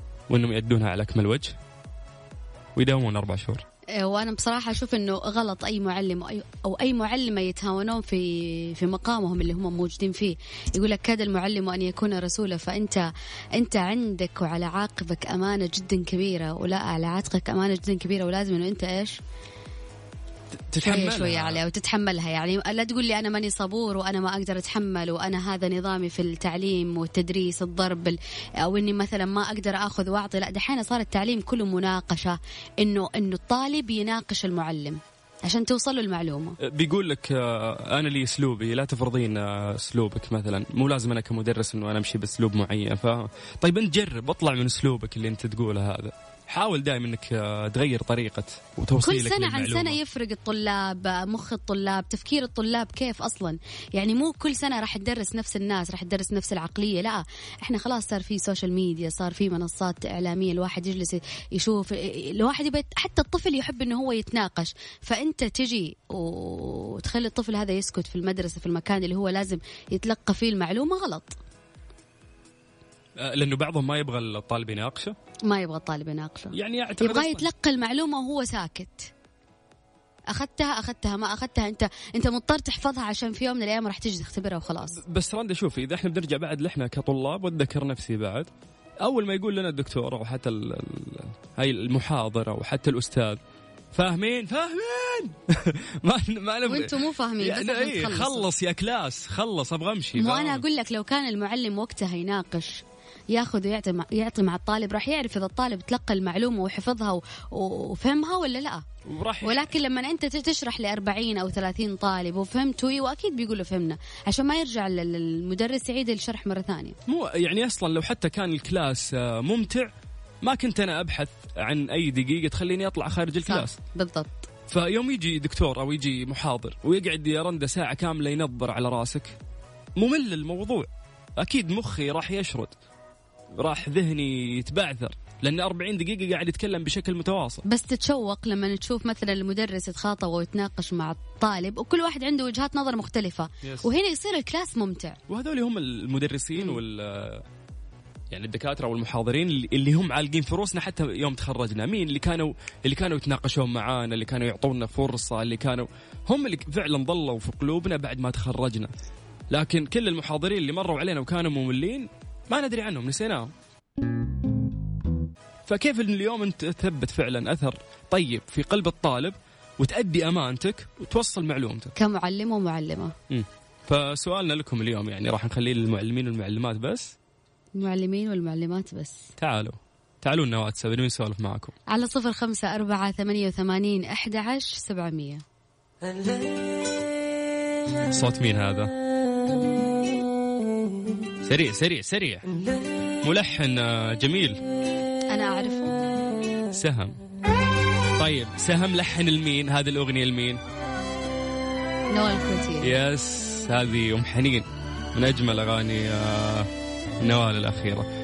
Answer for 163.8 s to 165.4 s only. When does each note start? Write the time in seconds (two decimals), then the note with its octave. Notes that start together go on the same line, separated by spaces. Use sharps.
163.98 A#2 C#4
164.22 C2
164.44 D2 A#2 G#3 C4
164.72 G#1
165.04 D#2 E3 A#3 B3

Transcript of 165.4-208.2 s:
فكيف إن اليوم أنت تثبت فعلا أثر طيب في قلب الطالب وتأدي أمانتك وتوصل معلومتك؟ كمعلم ومعلمة. مم. فسؤالنا لكم اليوم يعني راح نخليه للمعلمين والمعلمات بس؟ المعلمين والمعلمات بس. تعالوا. تعالوا لنا واتساب نبي نسولف معكم. على صفر خمسة أربعة ثمانية وثمانين أحد عشر سبعمية. صوت مين هذا؟ سريع سريع سريع. ملحن آه، جميل. أنا أعرفه. سهم. طيب سهم لحن المين هذه الأغنية المين. نوال الكويتية yes هذه أم حنين. من أجمل أغاني آه، نوال الأخيرة.